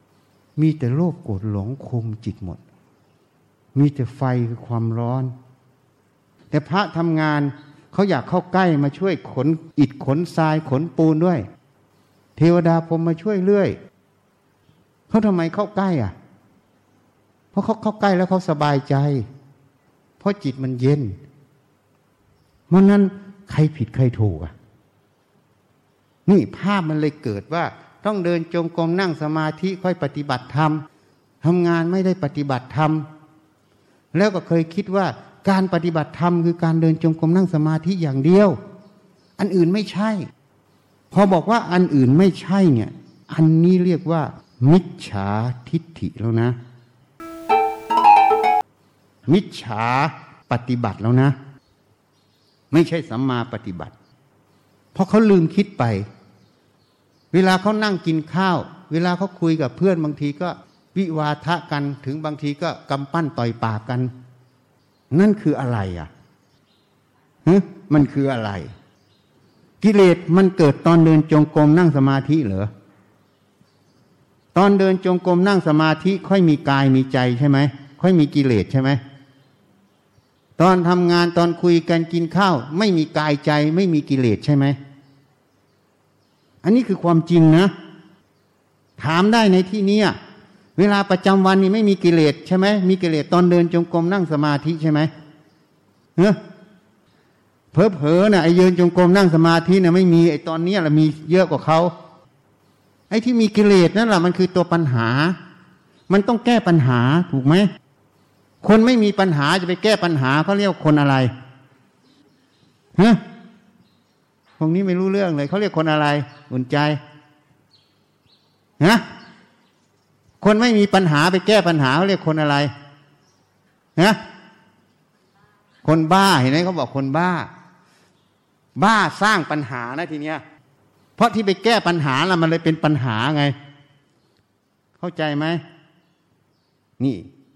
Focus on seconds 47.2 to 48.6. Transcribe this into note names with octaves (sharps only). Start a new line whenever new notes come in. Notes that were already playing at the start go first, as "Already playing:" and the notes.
Already playing: E4
A4 G5 A5
E4 A#5
B5
G#5 A#5
G5 A5
A4
F#5 G#5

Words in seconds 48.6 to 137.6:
มิจฉาปฏิบัติแล้วนะไม่ใช่สัมมาปฏิบัติเพราะเขาลืมคิดไปเวลาเขานั่งกินข้าวเวลาเขาคุยกับเพื่อนบางทีก็วิวาทะกันถึงบางทีก็กำปั้นต่อยปากกันนั่นคืออะไรอะฮะมันคืออะไรกิเลสมันเกิดตอนเดินจงกรมนั่งสมาธิเหรอตอนเดินจงกรมนั่งสมาธิ ค่อยมีกายมีใจใช่ไหมค่อยมีกิเลสใช่ไหมตอนทำงานตอนคุยกันกินข้าว ไม่มีกายใจไม่มีกิเลสใช่ไหมอันนี้คือความจริงนะถามได้ในที่นี้เวลาประจำวันนี้ไม่มีกิเลสใช่ไหมมีกิเลสตอนเดินจงกรมนั่งสมาธิใช่ไหมเฮ้เพอเพอนะ่ะไอ้ยืนจงกรมนั่งสมาธินะ่ะไม่มีไอ้ตอนนี้แหละมีเยอะกว่าเขาไอ้ที่มีกิเลสนั่นแหละมันคือตัวปัญหามันต้องแก้ปัญหาถูกไหมคนไม่มีปัญหาจะไปแก้ปัญหาเขาเรียกคนอะไรฮะพวกนี้ไม่รู้เรื่องเลยเขาเรียกคนอะไรอุ่นใจฮะคนไม่มีปัญหาไปแก้ปัญหาเขาเรียกคนอะไรฮะคนบ้าเห็นไหมเขาบอกคนบ้าบ้าสร้างปัญหานะทีเนี้ยเพราะที่ไปแก้ปัญหาล้วมันเลยเป็นปัญหาไงเข้าใจไหมนี่